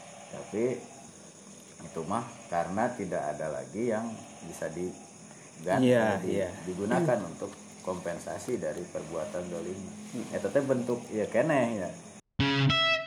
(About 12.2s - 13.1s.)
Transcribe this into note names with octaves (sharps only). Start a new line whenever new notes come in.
C#3 C#4
E5